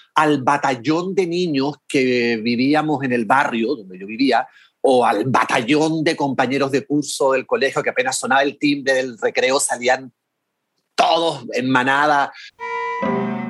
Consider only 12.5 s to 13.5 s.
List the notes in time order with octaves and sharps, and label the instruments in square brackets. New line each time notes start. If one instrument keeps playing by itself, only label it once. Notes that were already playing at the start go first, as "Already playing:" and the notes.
[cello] A#4 [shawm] B5
[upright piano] C3 C4 [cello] F#3 [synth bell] G#3 A#3